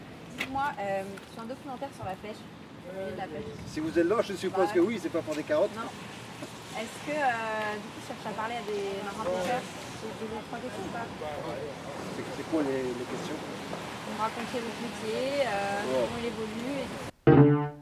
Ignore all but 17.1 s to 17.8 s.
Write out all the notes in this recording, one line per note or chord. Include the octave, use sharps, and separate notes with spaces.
D#3
C#3
D3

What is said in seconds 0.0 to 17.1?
Dites-moi, euh, je un documentaire sur la pêche, la pêche. Si vous êtes là, je suppose que oui, c'est pas pour des carottes. Non. Est-ce que, euh, du coup, je cherche à parler à des marins pêcheurs? C'est quoi les, les questions? Vous me racontiez votre métier, euh, comment il évolue,